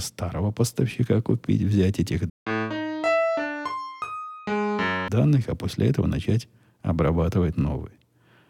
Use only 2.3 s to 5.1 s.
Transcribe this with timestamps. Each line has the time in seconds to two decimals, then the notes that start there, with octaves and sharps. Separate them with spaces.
2.46 A2
2.70 D#4
3.04 E5
3.37 D4
3.65 C6
4.02 D#6
4.47 G#3
4.79 F#2